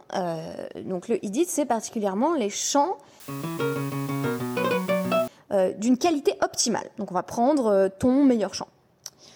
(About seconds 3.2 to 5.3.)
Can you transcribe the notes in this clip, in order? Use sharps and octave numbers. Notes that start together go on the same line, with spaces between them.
C#3
E3
C#3 A#4
C#3
C#3
C#3
B2 A#4
B2
F#3 B4
C5
F#3 B4
F#3 D5
B2
E5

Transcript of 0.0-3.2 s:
euh, donc le idit, c'est particulièrement les champs